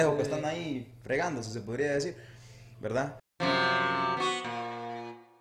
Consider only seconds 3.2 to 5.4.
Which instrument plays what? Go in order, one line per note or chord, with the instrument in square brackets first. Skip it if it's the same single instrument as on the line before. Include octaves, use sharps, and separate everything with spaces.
[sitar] F#2 C3 F3
B3 F#4
A#2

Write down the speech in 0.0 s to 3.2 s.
O que Sí. están ahí fregándose, se podría decir. ¿Verdad?